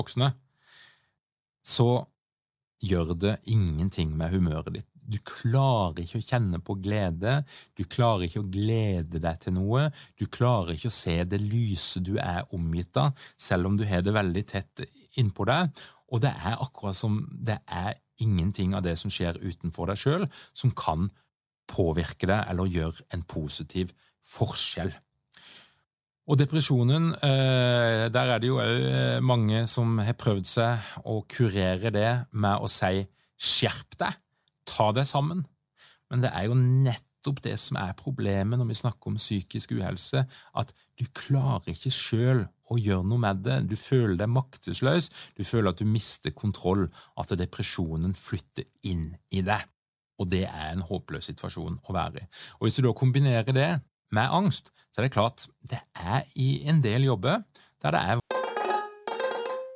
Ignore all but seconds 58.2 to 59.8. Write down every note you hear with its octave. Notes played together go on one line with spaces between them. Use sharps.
C5
A#4
G#4
F#4
G#4
A#4
C5
A#4
C5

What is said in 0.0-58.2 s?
voksne, så gjør det ingenting med humøret ditt. Du klarer ikke å kjenne på glede, du klarer ikke å glede deg til noe, du klarer ikke å se det lyse du er omgitt av, selv om du har det veldig tett innpå deg. Og det er akkurat som det er ingenting av det som skjer utenfor deg sjøl, som kan påvirke deg eller gjøre en positiv forskjell. Og depresjonen, eh, der er det jo òg eh, mange som har prøvd seg å kurere det med å si 'skjerp deg', ta deg sammen. Men det er jo nettopp det som er problemet når vi snakker om psykisk uhelse, at du klarer ikke sjøl å gjøre noe med det. Du føler deg maktesløs, du føler at du mister kontroll, at depresjonen flytter inn i deg. Og det er en håpløs situasjon å være i. Og Hvis du da kombinerer det med angst, så er det klart det er i en del jobber der det er